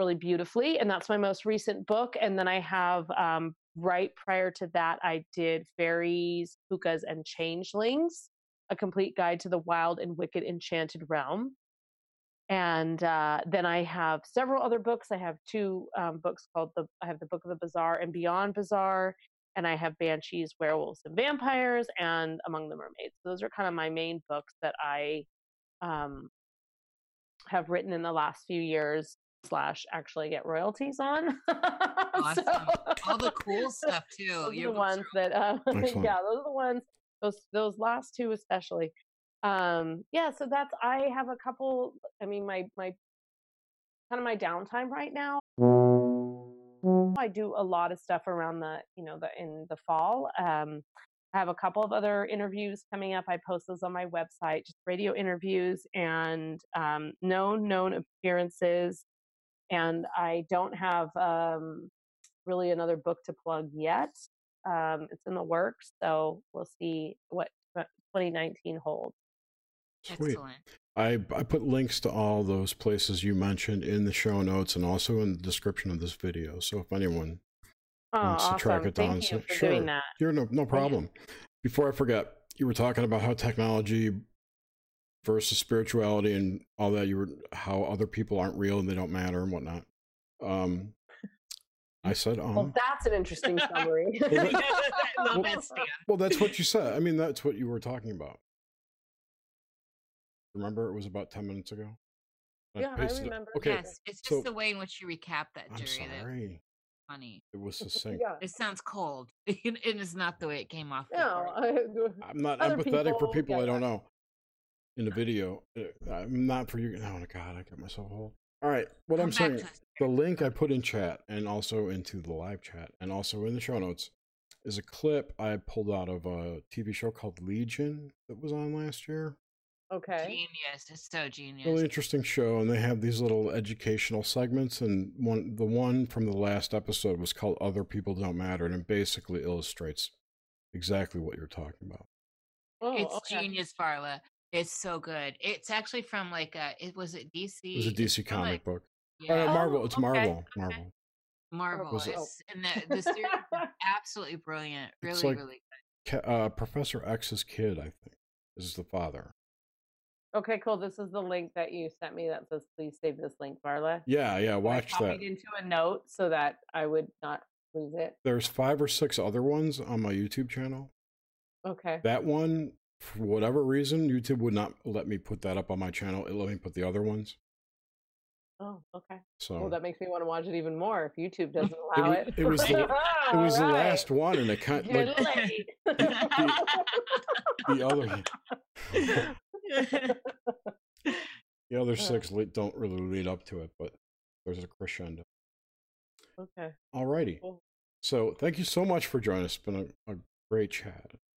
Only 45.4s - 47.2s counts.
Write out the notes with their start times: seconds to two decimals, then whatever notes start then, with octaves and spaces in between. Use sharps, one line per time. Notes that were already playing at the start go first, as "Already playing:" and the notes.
45.60 B2
46.84 F#3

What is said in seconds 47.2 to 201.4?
i do a lot of stuff around the you know the in the fall um i have a couple of other interviews coming up i post those on my website just radio interviews and um known known appearances and i don't have um really another book to plug yet um, it's in the works, so we'll see what 2019 holds. Sweet. excellent. I I put links to all those places you mentioned in the show notes and also in the description of this video. So if anyone Oh, wants to track it down, Thank you so- for sure. doing that. You're no no problem. Before I forget, you were talking about how technology versus spirituality and all that. You were how other people aren't real and they don't matter and whatnot. Um, I said um. Well, that's an interesting summary. Well, I Well- that, Well, that's what you said. I mean, that's what you were talking about. Remember, it was about ten minutes ago. Yeah, I pasted it- remember. Okay, Yes, it's just so- the way in which you recap that, I'm sorry. funny. It was succinct. yeah. It sounds cold. it is not the way it came off. No. I, I'm not Other empathetic for people, people yeah, I don't know. In the video, Uh, I'm not for you. Oh my god, I got myself hold. All right, what Come I'm saying, to us, the link I put in chat and also into the live chat and also in the show notes is a clip I pulled out of a TV show called Legion that was on last year. Okay. Genius. It's so genius. Really interesting show, and they have these little educational segments. And one, the one from the last episode was called "Other People Don't Matter," and it basically illustrates exactly what you're talking about. Oh, it's okay. genius, Varla. It's so good. It's actually from like a. It was it DC. It was a DC comic like- book. Yeah, Uh, Marvel. Oh, It's okay, Marvel. okay. Marvel. Marvel. Was it- It's, and the the series absolutely brilliant. Really, It's like- really Ca- Uh, Professor X's kid, I think, is the father. Okay, cool. This is the link that you sent me that says, "Please save this link, Varla." Yeah, yeah. I Watch copied that. into a note so that I would not lose it. There's five or six other ones on my YouTube channel. Okay. That one, for whatever reason, YouTube would not let me put that up on my channel. It let me put the other ones. Oh, okay. So Well, that makes me want to watch it even more if YouTube doesn't allow wa- it. it was the- it was the last one, and it kind Get like late. the other the other six don't really lead up to it, but there's a crescendo. okay. Alrighty. Cool. So thank you so much for joining us. It's been a, a great chat.